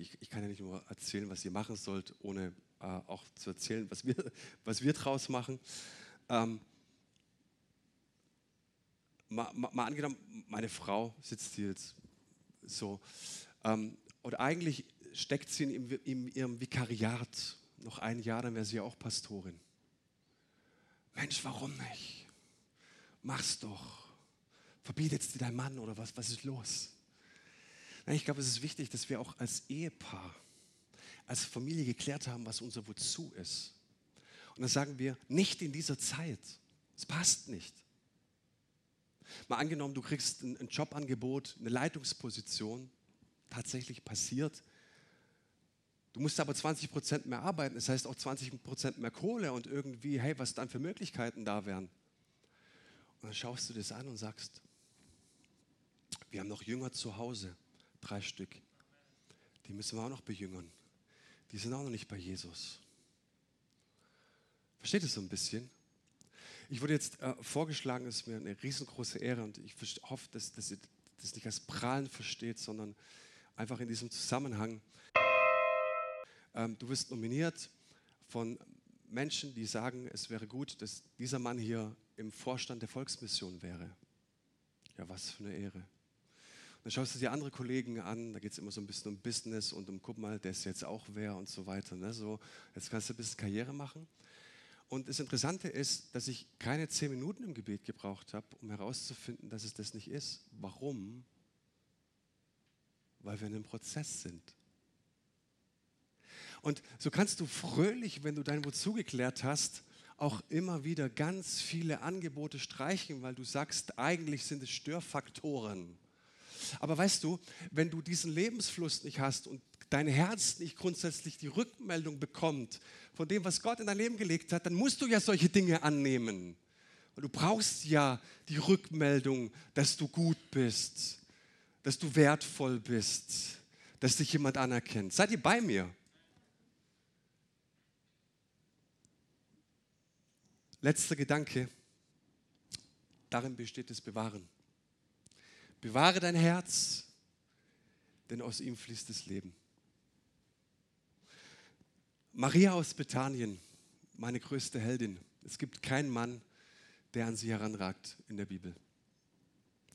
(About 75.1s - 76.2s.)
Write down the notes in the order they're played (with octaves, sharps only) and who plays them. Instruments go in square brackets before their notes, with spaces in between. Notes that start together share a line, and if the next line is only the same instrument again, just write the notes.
[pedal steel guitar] C5 D#5 E5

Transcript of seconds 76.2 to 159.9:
du wirst nominiert von Menschen, die sagen, es wäre gut, dass dieser Mann hier im Vorstand der Volksmission wäre. Ja, was für eine Ehre. dann schaust du dir andere Kollegen an, da geht es immer so ein bisschen um Business und um, guck mal, der ist jetzt auch wer und so weiter. Ne? So, jetzt kannst du ein bisschen Karriere machen. Und das Interessante ist, dass ich keine zehn Minuten im Gebet gebraucht habe, um herauszufinden, dass es das nicht ist. Warum? Weil wir in einem Prozess sind. Und so kannst du fröhlich, wenn du dein Wozu geklärt hast, auch immer wieder ganz viele Angebote streichen, weil du sagst, eigentlich sind es Störfaktoren. Aber weißt du, wenn du diesen Lebensfluss nicht hast und dein Herz nicht grundsätzlich die Rückmeldung bekommt von dem, was Gott in dein Leben gelegt hat, dann musst du ja solche Dinge annehmen. Und du brauchst ja die Rückmeldung, dass du gut bist, dass du wertvoll bist, dass dich jemand anerkennt. Seid ihr bei mir? Letzter Gedanke, darin besteht das Bewahren. Bewahre dein Herz, denn aus ihm fließt das Leben. Maria aus Bethanien, meine größte Heldin. Es gibt keinen Mann, der an sie heranragt in der Bibel.